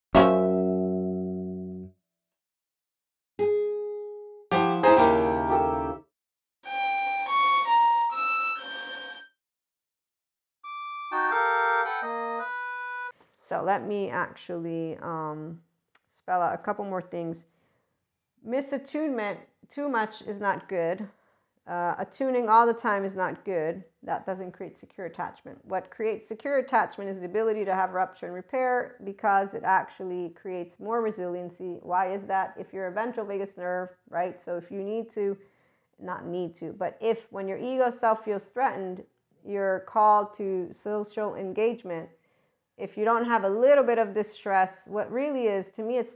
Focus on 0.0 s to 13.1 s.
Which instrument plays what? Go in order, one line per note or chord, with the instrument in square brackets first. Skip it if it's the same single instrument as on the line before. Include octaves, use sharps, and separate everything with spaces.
[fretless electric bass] F#2 [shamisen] F3 C#4 C#5 [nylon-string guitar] E5
[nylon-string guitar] G#4
[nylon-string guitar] F3 E4 [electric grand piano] G4 [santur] F#5 A5
[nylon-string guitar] E4 G#5 [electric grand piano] G#4 C5 A#5
[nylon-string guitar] D#2 C#3 D#4 [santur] E4 G4 A#4 [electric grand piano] G5
[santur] G4 A4 E6
[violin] G5
C#6
A#5
E6
G6
[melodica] D6
D#4 F#4 G5 A5
G4 A4 A#4 F5
A4 B4 F#5 G5
A#3 D#5
B4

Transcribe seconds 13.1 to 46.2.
so let me actually um, spell out a couple more things. Misattunement, too much is not good. Uh, attuning all the time is not good. That doesn't create secure attachment. What creates secure attachment is the ability to have rupture and repair because it actually creates more resiliency. Why is that? If you're a ventral vagus nerve, right? So if you need to, not need to, but if when your ego self feels threatened, you're called to social engagement if you don't have a little bit of distress, what really is, to me, it's